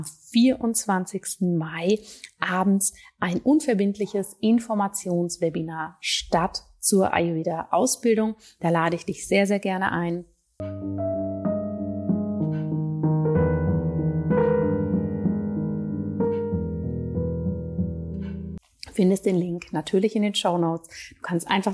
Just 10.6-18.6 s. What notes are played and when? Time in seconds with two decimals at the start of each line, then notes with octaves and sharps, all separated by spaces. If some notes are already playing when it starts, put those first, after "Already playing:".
Already playing: G2 D#5
10.81 G2
10.98 E5
11.13 G2
11.45 G#3 D#5
11.77 G2
12.09 G#3
12.40 D#3
12.72 D#3
13.03 D#3
13.25 A#4
13.35 E2 B4
13.67 E2
13.98 D#3
14.30 G#3 B4
14.37 A#4
14.45 B4
14.61 G2
14.93 G#3
15.25 G#3
15.56 D#3
15.89 G2
16.20 G#3 A#4
16.52 E2
16.83 B2
17.15 E2 B4
17.46 E2
17.79 E2
18.10 G3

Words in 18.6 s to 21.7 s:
Findest den Link natürlich in den Show Notes. Du kannst einfach